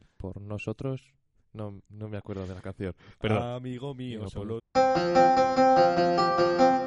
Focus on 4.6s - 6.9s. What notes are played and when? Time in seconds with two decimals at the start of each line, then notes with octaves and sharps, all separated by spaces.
4.75 C4
4.95 F3
5.15 C4
5.37 C4
5.57 C4
5.76 F3
5.97 F3
6.18 G4
6.38 F3
6.59 C4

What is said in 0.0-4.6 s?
Por nosotros, no, no me acuerdo de la canción. Pero Amigo mío, Digo, solo